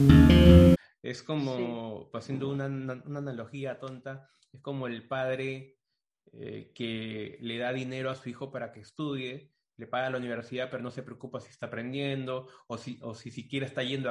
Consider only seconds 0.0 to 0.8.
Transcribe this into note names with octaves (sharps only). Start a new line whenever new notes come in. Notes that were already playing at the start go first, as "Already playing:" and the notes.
Already playing: C#3
D#2
F3
F2